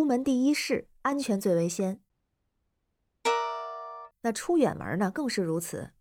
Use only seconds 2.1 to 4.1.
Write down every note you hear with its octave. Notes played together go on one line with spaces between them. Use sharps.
A#4 D5 E5 F#5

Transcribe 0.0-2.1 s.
出门第一事，安全最为先。